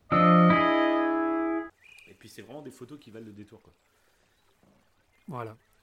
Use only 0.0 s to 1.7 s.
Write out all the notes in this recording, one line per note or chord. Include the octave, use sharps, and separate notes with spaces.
F3 D4 D#5 E6
E4 G#4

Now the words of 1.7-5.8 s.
Et puis c'est vraiment des photos qui valent le détour. Quoi. Voilà.